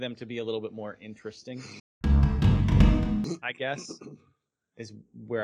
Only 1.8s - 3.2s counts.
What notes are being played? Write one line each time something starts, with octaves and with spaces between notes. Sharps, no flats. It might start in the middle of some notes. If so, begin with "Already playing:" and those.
C#2
D3
F#1 G#2
D2 C3
B3 D#4
G#3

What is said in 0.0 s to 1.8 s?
them to be a little bit more interesting,